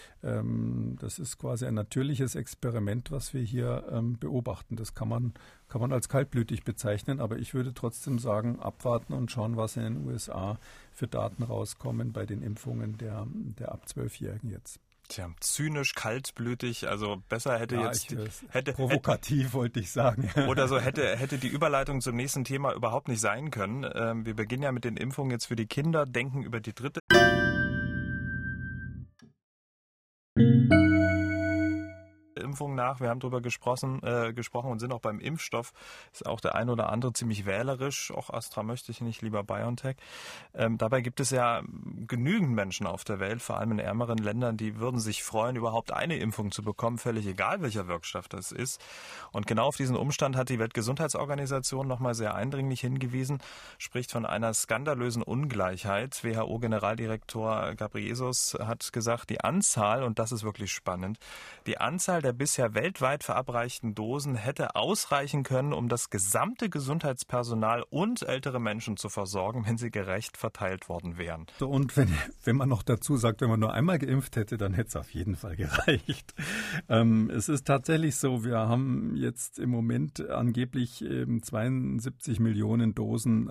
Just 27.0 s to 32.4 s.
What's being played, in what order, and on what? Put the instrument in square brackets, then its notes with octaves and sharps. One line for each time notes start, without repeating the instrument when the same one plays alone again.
[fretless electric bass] F1 B1 [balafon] F4 F#4 F5 [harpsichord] D5 B5 [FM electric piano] G6
[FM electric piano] A2 C3 A#3
F#2 D#4 E5 F#6 C#7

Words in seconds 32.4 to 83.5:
Impfung nach. Wir haben darüber gesprochen, äh, gesprochen und sind auch beim Impfstoff. Ist auch der ein oder andere ziemlich wählerisch. Auch Astra möchte ich nicht, lieber BioNTech. Ähm, dabei gibt es ja genügend Menschen auf der Welt, vor allem in ärmeren Ländern, die würden sich freuen, überhaupt eine Impfung zu bekommen, völlig egal welcher Wirkstoff das ist. Und genau auf diesen Umstand Deutschland hat die Weltgesundheitsorganisation nochmal sehr eindringlich hingewiesen, spricht von einer skandalösen Ungleichheit. WHO-Generaldirektor Gabriesus hat gesagt, die Anzahl, und das ist wirklich spannend, die Anzahl der bisher weltweit verabreichten Dosen hätte ausreichen können, um das gesamte Gesundheitspersonal und ältere Menschen zu versorgen, wenn sie gerecht verteilt worden wären. Und wenn, wenn man noch dazu sagt, wenn man nur einmal geimpft hätte, dann hätte es auf jeden Fall gereicht. Ähm, es ist tatsächlich so, wir haben jetzt im Moment angeblich ähm, 72 Millionen Dosen